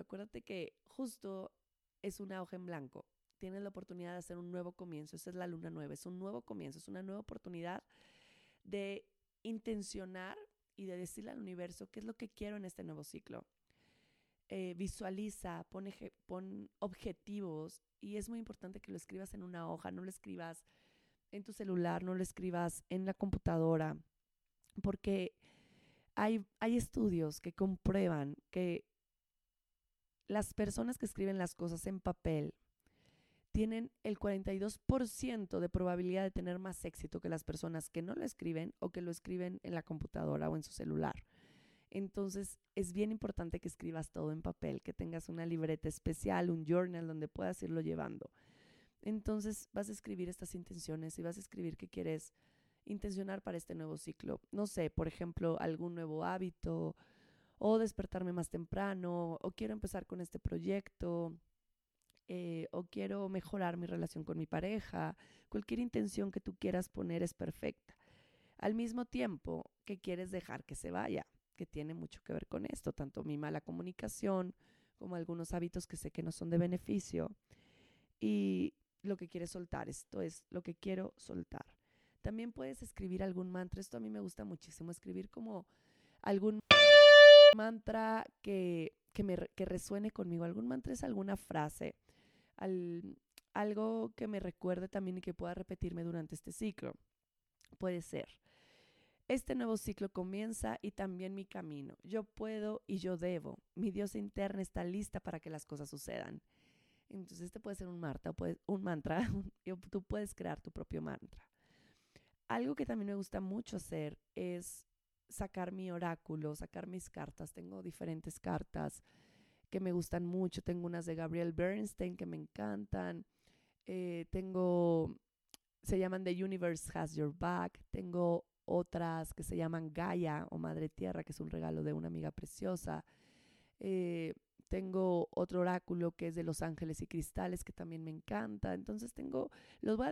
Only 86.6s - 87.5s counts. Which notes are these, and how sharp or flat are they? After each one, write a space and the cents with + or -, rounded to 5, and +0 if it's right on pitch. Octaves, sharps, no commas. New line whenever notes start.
D5 -5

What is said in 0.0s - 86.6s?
Acuérdate que justo es una hoja en blanco. Tienes la oportunidad de hacer un nuevo comienzo. Esa es la luna nueva. Es un nuevo comienzo. Es una nueva oportunidad de intencionar y de decirle al universo qué es lo que quiero en este nuevo ciclo. Eh, visualiza, pon, pon objetivos y es muy importante que lo escribas en una hoja, no lo escribas en tu celular, no lo escribas en la computadora porque hay, hay estudios que comprueban que las personas que escriben las cosas en papel tienen el 42% de probabilidad de tener más éxito que las personas que no lo escriben o que lo escriben en la computadora o en su celular. Entonces es bien importante que escribas todo en papel, que tengas una libreta especial, un journal donde puedas irlo llevando. Entonces vas a escribir estas intenciones y vas a escribir que quieres intencionar para este nuevo ciclo. No sé, por ejemplo, algún nuevo hábito o despertarme más temprano o quiero empezar con este proyecto. Eh, o quiero mejorar mi relación con mi pareja, cualquier intención que tú quieras poner es perfecta. Al mismo tiempo que quieres dejar que se vaya, que tiene mucho que ver con esto, tanto mi mala comunicación como algunos hábitos que sé que no son de beneficio. Y lo que quieres soltar, esto es lo que quiero soltar. También puedes escribir algún mantra. Esto a mí me gusta muchísimo, escribir como algún